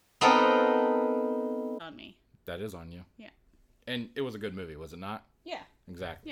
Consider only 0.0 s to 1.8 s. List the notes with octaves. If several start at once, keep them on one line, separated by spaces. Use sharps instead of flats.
B3 C4 D#4 A4 A#4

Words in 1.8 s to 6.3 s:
on me. that is on you Yeah. and it was a good movie was it not Yeah. exactly